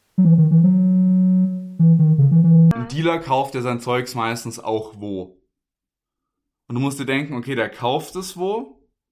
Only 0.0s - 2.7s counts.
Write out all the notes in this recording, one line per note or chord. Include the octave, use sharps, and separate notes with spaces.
F#3
E3
D#3
E3
F#3
E3
D#3
C#3
E3
E3